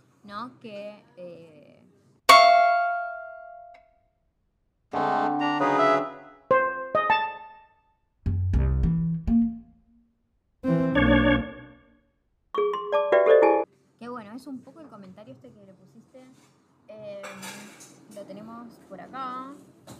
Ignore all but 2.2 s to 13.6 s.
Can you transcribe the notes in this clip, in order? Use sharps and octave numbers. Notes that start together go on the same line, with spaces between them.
E5 F5 C#6
D3 G#3 A3 C4
D4 A#5
C#3 F#3 D#4 G#4 B4
E5
C5
D#5
A5
F#2
C2
E3
A#3
E3 C4
B1 A#3 D4 C#5
G#4 C#6
C6
D5 A5 D6
F#4 G4 B4 D5 E5 G5
G4 A4 C5 D5 D#5
E4 G4 G#4 G#5 A5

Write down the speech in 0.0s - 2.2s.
¿No? Que, eh,